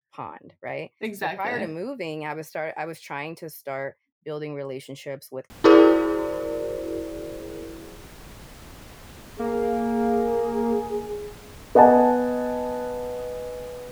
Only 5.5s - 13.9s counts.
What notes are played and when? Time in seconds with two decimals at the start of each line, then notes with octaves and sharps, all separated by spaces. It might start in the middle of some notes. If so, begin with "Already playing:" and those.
5.64 E4 F#4 G#4 A#4 C5 D5
9.39 A#3 G#4
11.75 B3 D#5 F#5 G#5 A5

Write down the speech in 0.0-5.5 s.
pond, right? Exactly. So prior to moving, I was start I was trying to start building relationships with